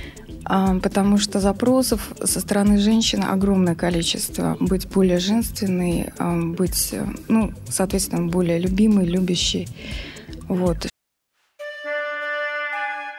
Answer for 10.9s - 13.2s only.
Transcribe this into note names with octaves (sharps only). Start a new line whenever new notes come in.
D5
D4
D5
G#5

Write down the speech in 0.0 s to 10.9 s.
потому что запросов со стороны женщин огромное количество. Быть более женственной, а, быть, э, ну, соответственно, более любимой, любящей. Вот.